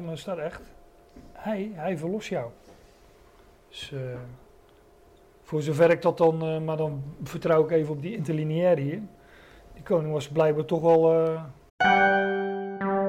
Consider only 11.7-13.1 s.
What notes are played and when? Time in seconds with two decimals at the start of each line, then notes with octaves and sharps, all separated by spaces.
11.80 G3 F#5 G5
12.81 G3